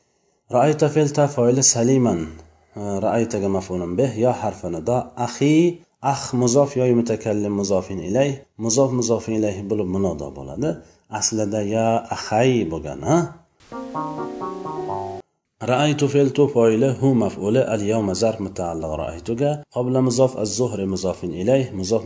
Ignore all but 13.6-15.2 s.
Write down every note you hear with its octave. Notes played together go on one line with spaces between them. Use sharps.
A#3 C4
D#3 D4
A#3 F#4
F#3 G4
D#3
F#4
G2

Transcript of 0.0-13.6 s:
Raayta filta foili saliman. E, raaytaga mafulun bih yo harfini do ahi ah muzof yo mutakallim muzofin ilay muzof muzofin ilayhi bo'lib munodo bo'ladi. Aslida ya ahay bo'lgan ha?